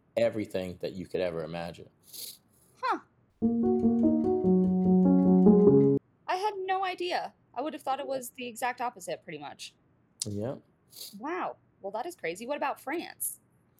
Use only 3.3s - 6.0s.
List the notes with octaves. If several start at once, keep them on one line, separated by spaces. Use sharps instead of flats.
A#3
F#4
A#3
D#4
F#4
F#3
F#4
F#3
C#4
F#3
G#3
C#3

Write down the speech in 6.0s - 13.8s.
I had no idea. I would have thought it was the exact opposite, pretty much. Yeah. Wow. Well, that is crazy. What about France?